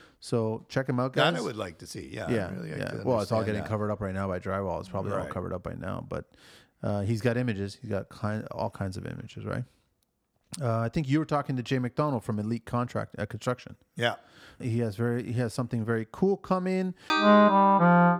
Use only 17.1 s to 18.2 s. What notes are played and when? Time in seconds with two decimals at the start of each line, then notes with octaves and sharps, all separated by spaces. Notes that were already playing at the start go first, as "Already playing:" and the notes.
Already playing: D#4 G4
17.19 G#3
17.49 G3
17.79 F3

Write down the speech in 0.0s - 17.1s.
So check him out, guys. That I would like to see. Yeah. Yeah, really like yeah. Well, it's all getting that. covered up right now by drywall. It's probably all covered up by now, but uh, he's got images. He's got kind, all kinds of images, right? Uh, I think you were talking to Jay McDonald from Elite Contract uh, Construction. Yeah. He has very he has something very cool coming.